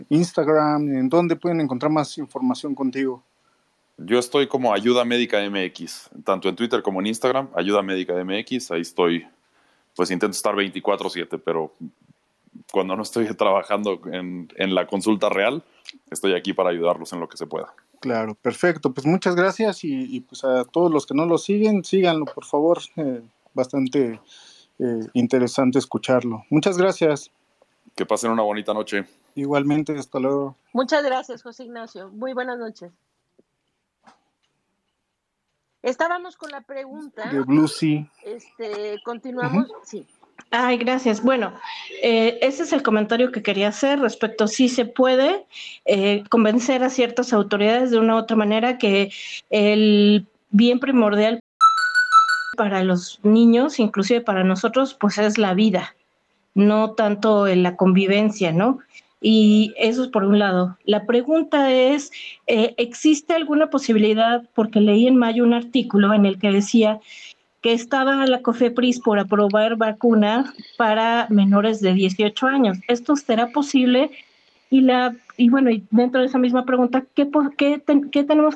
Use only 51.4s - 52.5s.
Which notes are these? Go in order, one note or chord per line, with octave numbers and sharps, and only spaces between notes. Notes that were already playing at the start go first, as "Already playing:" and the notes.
E6
F#6
F#6
E6
F#6